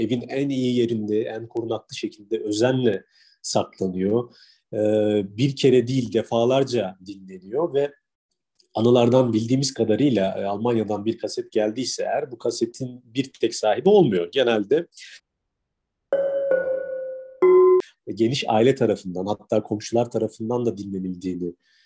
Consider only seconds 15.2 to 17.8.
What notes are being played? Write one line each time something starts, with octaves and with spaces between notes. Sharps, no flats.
C#5
C5
F#4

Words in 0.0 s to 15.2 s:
Evin en iyi yerinde, en korunaklı şekilde özenle saklanıyor. Ee, bir kere değil defalarca dinleniyor ve anılardan bildiğimiz kadarıyla e, Almanya'dan bir kaset geldiyse eğer bu kasetin bir tek sahibi olmuyor. Genelde